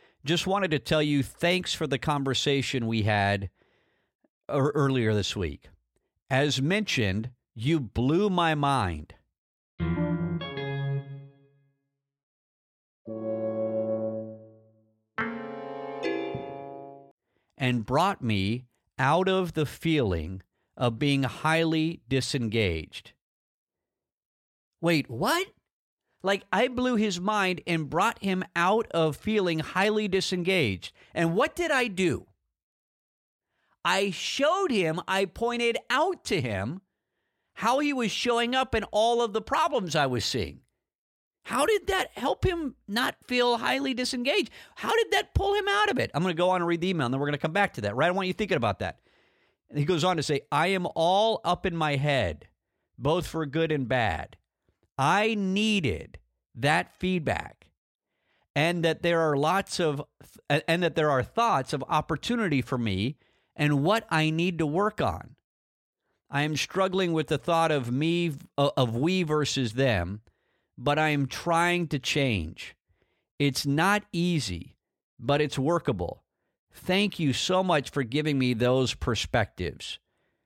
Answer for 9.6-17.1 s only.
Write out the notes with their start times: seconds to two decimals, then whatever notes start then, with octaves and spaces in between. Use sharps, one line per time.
9.80 E2 E3 F3
9.96 D4
10.19 F#2
10.41 C#3 C#5
10.57 G#4
13.08 A2 F#3 F4 C#5
15.18 C#3 A3 A#3 C4 A4
16.03 E4 G4 B4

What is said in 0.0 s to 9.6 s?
just wanted to tell you thanks for the conversation we had er, earlier this week. As mentioned, you blew my mind